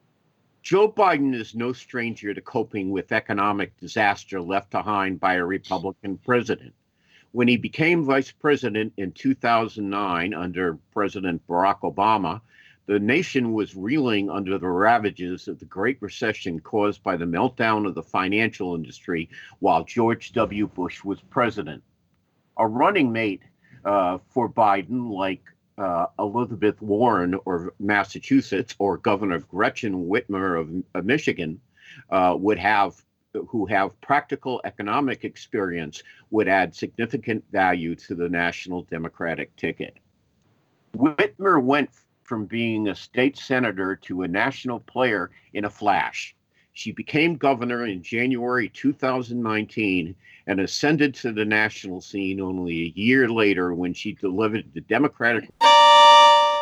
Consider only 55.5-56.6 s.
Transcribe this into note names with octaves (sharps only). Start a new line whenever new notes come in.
D5 A#5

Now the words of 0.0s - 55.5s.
Joe Biden is no stranger to coping with economic disaster left behind by a Republican president. When he became vice president in 2009 under President Barack Obama, The nation was reeling under the ravages of the Great Recession caused by the meltdown of the financial industry while George W. Bush was president. A running mate uh, for Biden, like uh, Elizabeth Warren or Massachusetts or Governor Gretchen Whitmer of, of Michigan, uh, would have who have practical economic experience would add significant value to the national Democratic ticket. Whitmer went from being a state senator to a national player in a flash. She became governor in January 2019 and ascended to the national scene only a year later when she delivered the Democratic